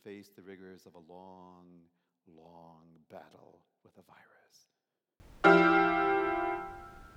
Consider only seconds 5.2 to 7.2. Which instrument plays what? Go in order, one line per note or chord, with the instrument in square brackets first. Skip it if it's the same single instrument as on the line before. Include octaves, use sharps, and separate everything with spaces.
[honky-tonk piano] F3 E4 G4 E6 F6